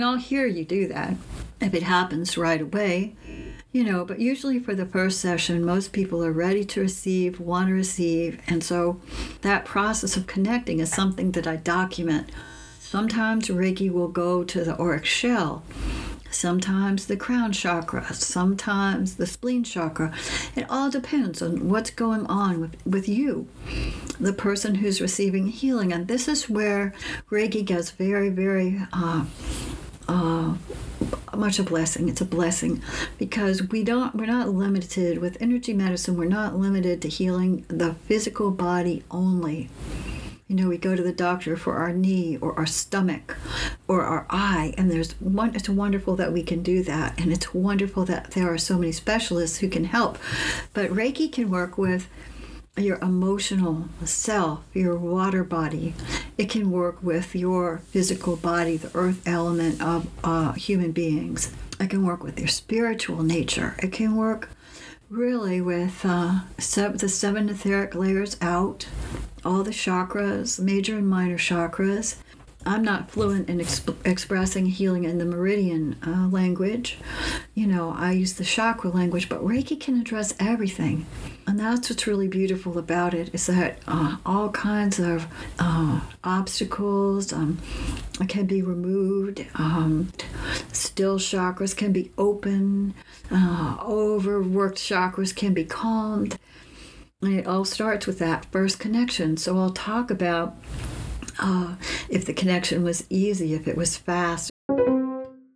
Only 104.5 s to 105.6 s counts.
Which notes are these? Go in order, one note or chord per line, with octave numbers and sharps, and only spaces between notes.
C#4
B4
C4